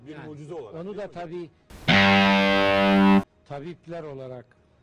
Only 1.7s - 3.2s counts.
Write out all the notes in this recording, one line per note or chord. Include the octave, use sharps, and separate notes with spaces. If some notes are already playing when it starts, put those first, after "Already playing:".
E2 G2